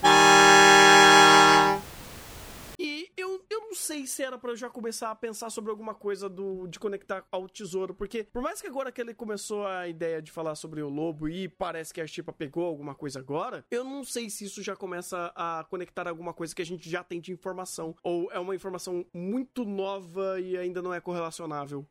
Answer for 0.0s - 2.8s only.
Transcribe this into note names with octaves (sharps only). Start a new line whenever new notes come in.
D#3 G3 G#5